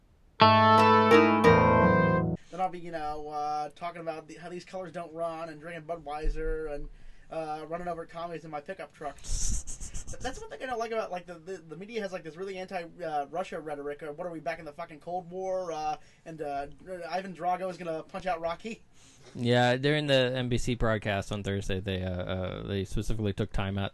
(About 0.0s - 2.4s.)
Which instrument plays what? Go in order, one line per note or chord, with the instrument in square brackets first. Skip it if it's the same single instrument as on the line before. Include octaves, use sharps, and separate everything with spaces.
[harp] G#2 [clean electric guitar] A3 [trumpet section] A4
[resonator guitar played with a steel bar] B4 E5
[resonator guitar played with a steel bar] D#4 E4 A#4 [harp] G#5 C#6
[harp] E1 E2 A2 [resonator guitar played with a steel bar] B3 A#4 [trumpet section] C5
[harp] F#3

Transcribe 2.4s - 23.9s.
then I'll be you know uh, talking about the, how these colors don't run and drinking Budweiser and uh, running over commies in my pickup truck. That's one thing I don't like about like the the, the media has like this really anti uh, Russia rhetoric. Of, what are we back in the fucking Cold War? Uh, and uh, Ivan Drago is gonna punch out Rocky. Yeah, during the NBC broadcast on Thursday, they uh, uh, they specifically took time out